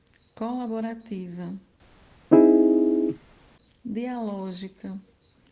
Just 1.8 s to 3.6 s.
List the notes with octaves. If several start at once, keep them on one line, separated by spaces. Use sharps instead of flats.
C4 D#4 E4 G#4